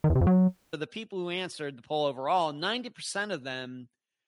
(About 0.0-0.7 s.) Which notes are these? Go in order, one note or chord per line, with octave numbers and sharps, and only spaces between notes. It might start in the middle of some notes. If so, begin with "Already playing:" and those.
D#3
E2
C3
F2
F#3